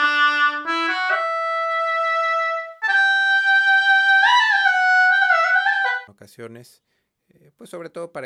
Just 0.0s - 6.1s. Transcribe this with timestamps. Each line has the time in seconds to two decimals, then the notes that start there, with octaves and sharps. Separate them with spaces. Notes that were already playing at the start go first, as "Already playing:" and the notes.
Already playing: D4
0.66 E4
0.89 F#4
1.11 E5
2.83 A5
2.89 G5
4.27 B5
4.40 A5
4.53 G5
4.66 F#5
5.11 G5
5.22 F#5
5.33 E5
5.45 F#5
5.55 G5
5.66 A5
5.71 G5
5.85 B4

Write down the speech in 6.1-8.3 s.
ocasiones, eh, pues sobre todo para